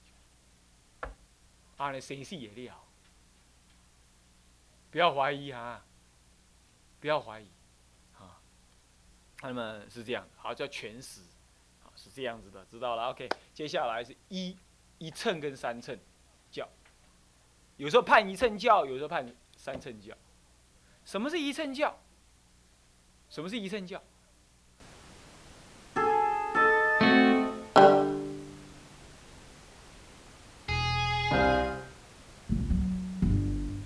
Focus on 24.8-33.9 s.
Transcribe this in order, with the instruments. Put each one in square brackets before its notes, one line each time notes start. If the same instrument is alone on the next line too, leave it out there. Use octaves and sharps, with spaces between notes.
[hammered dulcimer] G#4 A4
[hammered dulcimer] A4 D#5 [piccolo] A6
[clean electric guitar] A3 F#4 [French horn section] C4
[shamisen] D3 G3
[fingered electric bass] E1 [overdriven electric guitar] G#4
[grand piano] C2 [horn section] C5 F5
[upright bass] G#1 C#2
F#3
G1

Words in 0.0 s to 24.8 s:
啊，那生死也了。不要怀疑哈，不要怀疑，啊，那么是这样，好叫全死，这样子的，知道了，OK。接下来是一一乘跟三乘教，有时候判一称教，有时候判三称教。什么是一称教？什么是一称教？